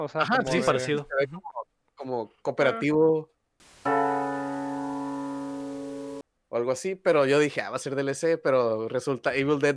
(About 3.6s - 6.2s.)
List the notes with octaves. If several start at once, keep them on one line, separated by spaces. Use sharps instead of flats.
C#3 A4 B4 F#5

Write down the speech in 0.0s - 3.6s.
O sea, Ajá, como Sí, de- parecido. se ve como, como cooperativo